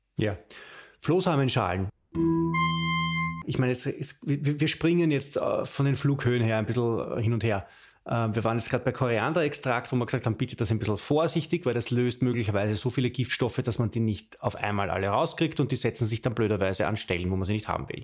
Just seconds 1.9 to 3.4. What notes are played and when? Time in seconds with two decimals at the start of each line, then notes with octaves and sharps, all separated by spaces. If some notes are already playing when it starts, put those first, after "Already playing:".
2.15 E2 E4
2.54 C6